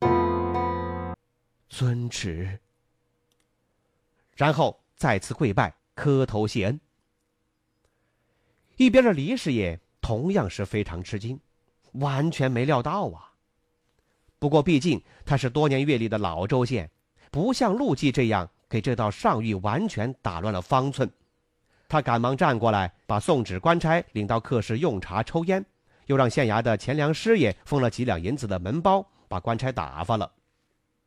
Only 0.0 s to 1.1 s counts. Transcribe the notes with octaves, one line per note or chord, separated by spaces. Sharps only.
F2 F3 A3 B3 F4
B3